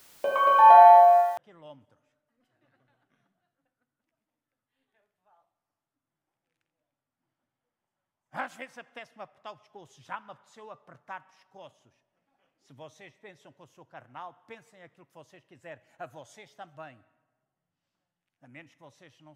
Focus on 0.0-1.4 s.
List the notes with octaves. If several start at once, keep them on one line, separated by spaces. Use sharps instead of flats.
C#5
C#6
C#5
A5
F5